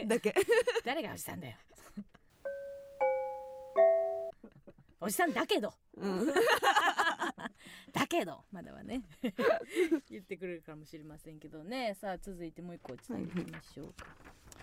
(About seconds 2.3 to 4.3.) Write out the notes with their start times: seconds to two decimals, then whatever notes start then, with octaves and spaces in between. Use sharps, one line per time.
2.45 C#5
3.01 C5 G#5
3.76 G4 E5 F#5